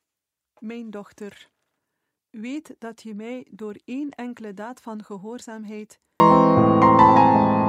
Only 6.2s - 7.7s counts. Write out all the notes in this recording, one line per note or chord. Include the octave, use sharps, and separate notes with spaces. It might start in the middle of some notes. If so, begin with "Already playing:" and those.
Already playing: E3 G#3 A#5 C6 C#6
C4
A2
C4 A#5 C6
A5 B5
C4
G#5 A#5
G#3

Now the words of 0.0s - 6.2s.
Mijn dochter, weet dat je mij door één enkele daad van gehoorzaamheid